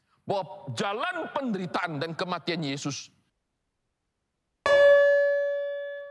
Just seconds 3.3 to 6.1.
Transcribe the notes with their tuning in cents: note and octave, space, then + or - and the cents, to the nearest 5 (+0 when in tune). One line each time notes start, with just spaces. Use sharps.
C#5 +45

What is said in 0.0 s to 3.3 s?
bahwa jalan penderitaan dan kematian Yesus